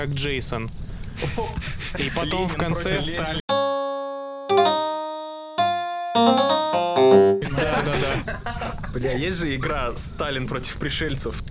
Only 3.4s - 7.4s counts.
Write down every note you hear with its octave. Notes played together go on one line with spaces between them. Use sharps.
C#4
G4
F4
D#4
F4
A#3
C4
C#4
D#4
F3
C3
G2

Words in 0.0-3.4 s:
как Джейсон. И потом в конце... Сталина.